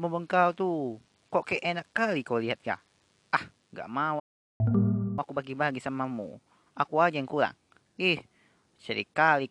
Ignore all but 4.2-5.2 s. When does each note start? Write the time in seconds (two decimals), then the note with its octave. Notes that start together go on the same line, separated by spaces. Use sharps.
4.60 A2
4.67 A#3
4.74 G3